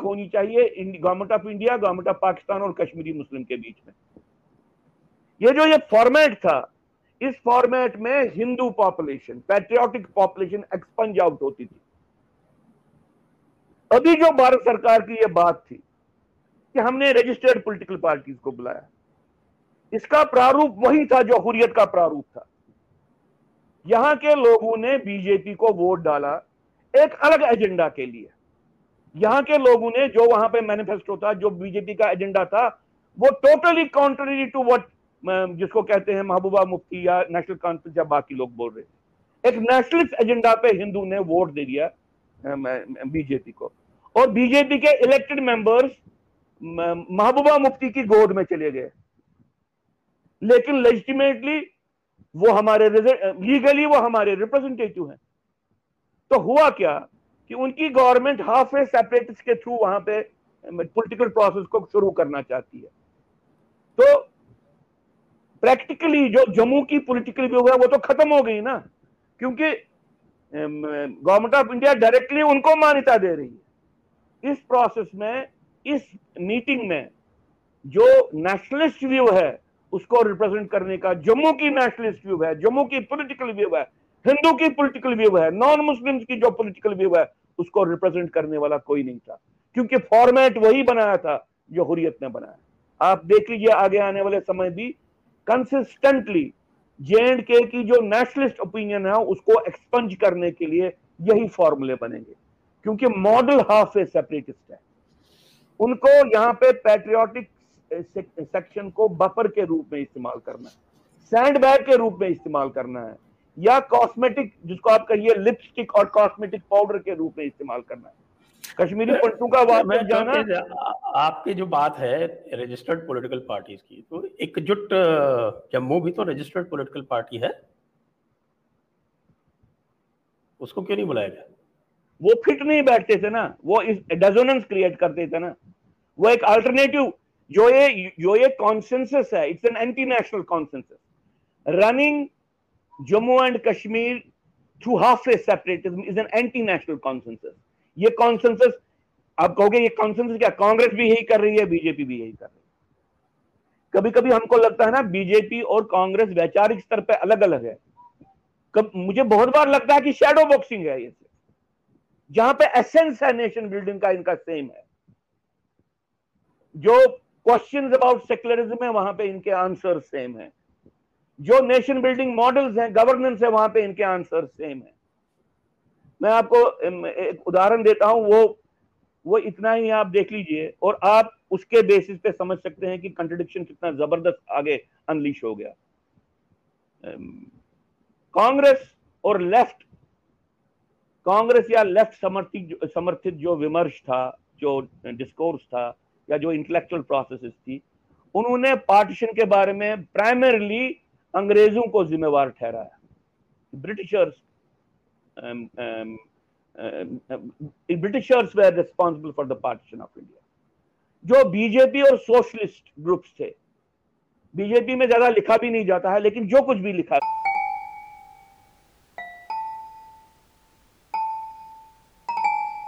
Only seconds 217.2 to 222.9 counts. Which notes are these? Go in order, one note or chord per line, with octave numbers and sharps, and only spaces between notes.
A5
G5
G#5
F5
A5
A5
A#5
A5
G#5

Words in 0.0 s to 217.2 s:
होनी चाहिए government of India government of Pakistan और कश्मीरी मुस्लिम के बीच में। ये जो ये फॉर्मेट था, इस फॉर्मेट में Hindu population patriotic population expunge out होती थी। अभी जो भारत सरकार की यह बात थी कि हमने रजिस्टर्ड पॉलिटिकल पार्टीज़ को बुलाया। इसका प्रारूप वही था जो हुरियत का प्रारूप था। यहाँ के लोगों ने बीजेपी को वोट डाला एक अलग एजेंडा के लिए। यहाँ के लोगों ने जो वहाँ पे मैनिफेस्टो था, जो बीजेपी का एजेंडा था, वो टोटली कॉन्ट्ररी टू व्हाट जिसको कहते हैं महबूबा मुफ्ती या नेशनल कॉन्फ्रेंस या बाकी लोग बोल रहे थे। एक नेशनलिस्ट एजेंडा पे हिंदू ने वोट दे दिया बीजेपी को। और बीजेपी के इलेक्टेड मेंबर्स महबूबा मुफ्ती की गोद में चले गए। लेकिन लेजिटिमेटली वो हमारे लीगली वो हमारे रिप्रेजेंटेटिव हैं। तो हुआ क्या? कि उनकी गवर्नमेंट हाफ़ ए सेपरेटिस्ट के थ्रू वहाँ पे पॉलिटिकल प्रोसेस को शुरू करना चाहती है। तो प्रैक्टिकली जो जम्मू की पॉलिटिकल व्यू है वो तो खत्म हो गई ना, क्योंकि गवर्नमेंट ऑफ़ इंडिया डायरेक्टली उनको मान्यता दे रही है। इस प्रोसेस में, इस मीटिंग में, जो नेशनलिस्ट व्यू है, उसको रिप्रेजेंट करने का, जम्मू की नेशनलिस्ट व्यू है, जम्मू की पॉलिटिकल व्यू है हिंदू की पॉलिटिकल व्यू है नॉन मुस्लिम की जो पॉलिटिकल व्यू है, उसको रिप्रेजेंट करने वाला कोई नहीं था। क्योंकि फॉर्मेट वही बनाया था जो हुरियत ने बनाया। आप देख लीजिए, आगे आने वाले समय भी कंसिस्टेंटली जे एंड के की जो नेशनलिस्ट ओपिनियन है, उसको एक्सपंज करने के लिए यही फॉर्मूले बनेंगे। क्योंकि मॉडल हाफ़ ए सेपरेटिस्ट है। उनको यहाँ पे पैट्रियोटिक सेक्शन को बफर के रूप में इस्तेमाल करना है। सैंड बैग के रूप में इस्तेमाल करना है। या कॉस्मेटिक जिसको आप कहिए लिपस्टिक और कॉस्मेटिक पाउडर के रूप में इस्तेमाल करना है। कश्मीरी पंटू का वापस जाना आपकी जो बात है रजिस्टर्ड पॉलिटिकल पार्टीज़ की तो एकजुट जम्मू भी तो रजिस्टर्ड पॉलिटिकल पार्टी है? उसको क्यों नहीं बुलाया गया? वो फिट नहीं बैठते थे ना वो इस डेजोनेंस क्रिएट करते थे ना। वो एक अल्टरनेटिव जो ये जो ये कॉन्सेंसस है it's an anti national consensus running Jammu and Kashmir through half a separatism is an anti national consensus ये कॉन्सेंसस आप कहोगे ये कॉन्सेंसस क्या? कांग्रेस भी यही कर रही है, बीजेपी भी यही कर रही है। कभी कभी हमको लगता है ना, बीजेपी और कांग्रेस वैचारिक स्तर पर अलग अलग है। कब, मुझे बहुत बार लगता है कि शेडो बॉक्सिंग है ये जहाँ पे एसेंस है नेशन बिल्डिंग का, इनका सेम है। जो क्वेश्चंस अबाउट सेक्युलरिज्म है, वहाँ पे इनके आंसर सेम है। जो नेशन बिल्डिंग मॉडल्स हैं गवर्नेंस है, वहाँ पे इनके आंसर सेम है। मैं आपको एक उदाहरण देता हूँ, वो वो इतना ही आप देख लीजिए, और आप उसके बेसिस पे समझ सकते हैं कि कंट्रडिक्शन कितना ज़बरदस्त आगे अनलिश हो गया। कांग्रेस और लेफ़्ट कांग्रेस या लेफ़्ट समर्थित समर्थित जो विमर्श था, जो डिस्कोर्स था, या जो इंटेलेक्चुअल प्रोसेस थी, उन्होंने पार्टीशन के बारे में प्राइमरली अंग्रेज़ों को जिम्मेवार ठहराया। Britishers Britishers were responsible for the partition of India जो बीजेपी और सोशलिस्ट ग्रुप्स थे बीजेपी में ज़्यादा लिखा भी नहीं जाता है, लेकिन जो कुछ भी लिखा